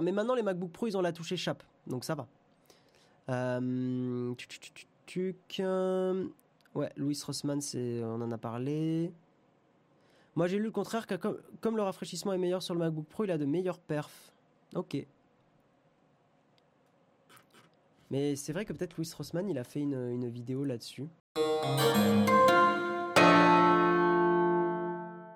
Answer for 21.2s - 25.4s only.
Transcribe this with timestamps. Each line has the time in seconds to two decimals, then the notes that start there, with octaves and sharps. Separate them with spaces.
21.36 D#3
21.63 C#3
21.78 C#4 A#4 C#5 D5 G5 B5
21.94 G#2 G#5
22.27 C5
22.48 F4
23.16 D3 F3 A3 D#5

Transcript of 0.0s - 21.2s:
Mais maintenant, les MacBook Pro, ils ont la touche échappe. Donc ça va. Euh. Euh, Ouais, Louis Rossmann, c'est, on en a parlé. Moi, j'ai lu le contraire, que comme, le rafraîchissement est meilleur sur le MacBook Pro, il a de meilleurs perfs. Ok. Mais c'est vrai que peut-être Louis Rossmann, il a fait une, une vidéo là-dessus.